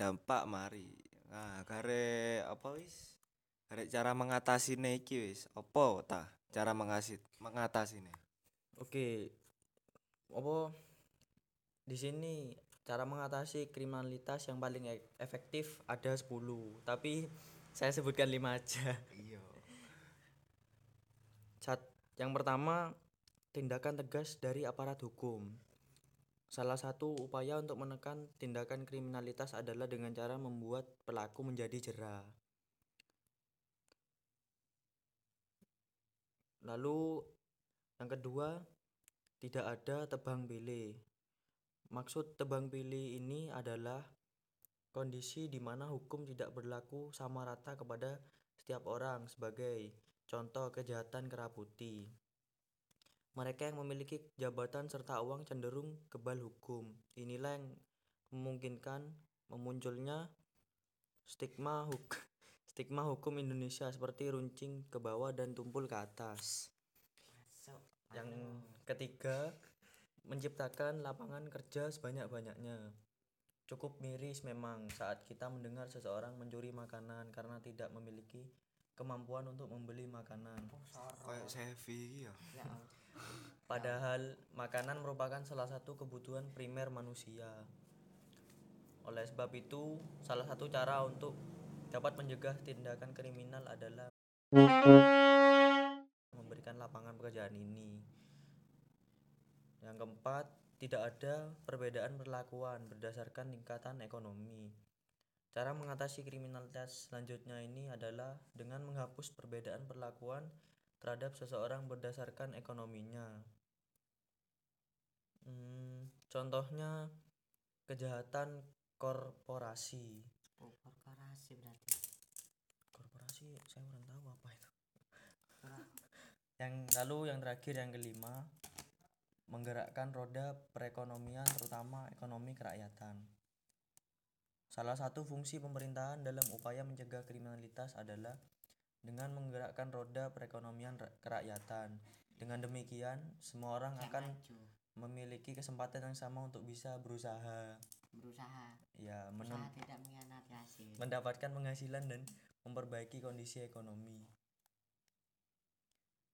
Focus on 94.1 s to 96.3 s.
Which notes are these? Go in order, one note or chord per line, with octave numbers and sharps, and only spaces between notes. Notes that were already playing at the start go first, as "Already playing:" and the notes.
C#3 C#4
C4
C#3 C#4